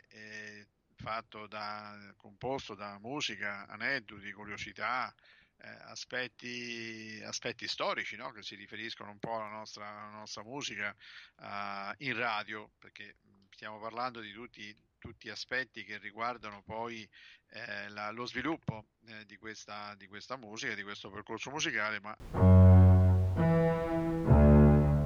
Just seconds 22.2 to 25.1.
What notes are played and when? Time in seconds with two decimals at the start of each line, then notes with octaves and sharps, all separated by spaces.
22.35 F#2
23.37 E3
24.26 D2